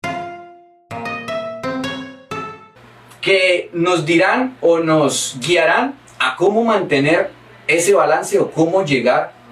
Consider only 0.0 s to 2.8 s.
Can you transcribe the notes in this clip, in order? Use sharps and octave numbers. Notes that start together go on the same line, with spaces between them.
F4
A#2
D#5
E5
C4
C#5
A4